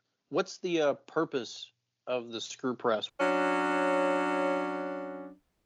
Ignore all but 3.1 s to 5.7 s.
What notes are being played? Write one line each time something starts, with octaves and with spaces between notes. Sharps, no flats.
F#3 C#4 D4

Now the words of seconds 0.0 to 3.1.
what's the uh, purpose of the screw press?